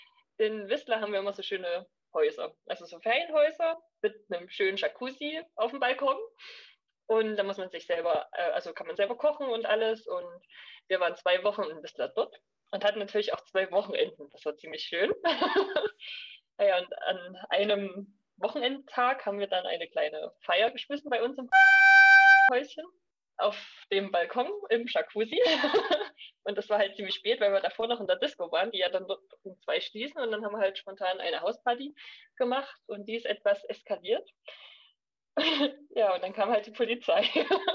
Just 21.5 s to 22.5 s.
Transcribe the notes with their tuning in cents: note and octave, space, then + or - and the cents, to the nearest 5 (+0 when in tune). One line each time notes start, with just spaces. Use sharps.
G5 -10